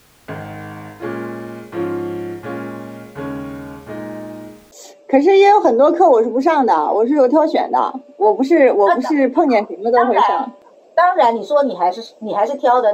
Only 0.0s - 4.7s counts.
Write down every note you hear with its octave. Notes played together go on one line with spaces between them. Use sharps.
G#1 G#2 D#3
A#2 G#3 C#4 F4
G#2 F3 C#4 F4
A#2 G#3 C#4 F4
D#2 C#3 G#3 C#4
A#2 G#3 D#4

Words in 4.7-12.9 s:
可是也有很多课我是不上的，我是有挑选的。我不是我不是碰见什么都会上。当然，你说你还是你还是挑的。